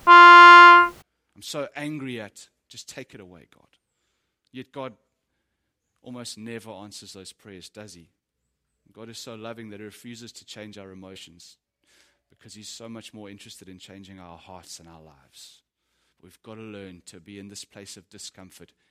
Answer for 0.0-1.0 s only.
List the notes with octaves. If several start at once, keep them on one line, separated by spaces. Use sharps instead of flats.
F4